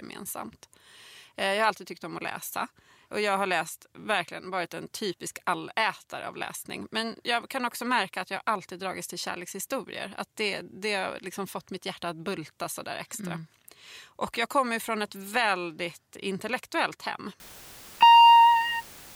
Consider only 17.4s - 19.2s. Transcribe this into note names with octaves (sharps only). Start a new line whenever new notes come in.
A#5